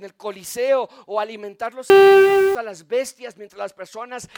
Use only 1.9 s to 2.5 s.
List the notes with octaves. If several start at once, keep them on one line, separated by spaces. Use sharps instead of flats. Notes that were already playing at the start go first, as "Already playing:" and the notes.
Already playing: G4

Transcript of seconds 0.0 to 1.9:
el Coliseo o alimentarlos